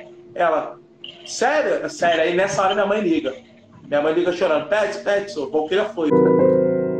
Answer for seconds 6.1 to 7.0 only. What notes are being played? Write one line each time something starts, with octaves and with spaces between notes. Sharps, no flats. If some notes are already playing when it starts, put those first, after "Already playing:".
Already playing: C3 D#3 F#3 A#4 B4
B4
C5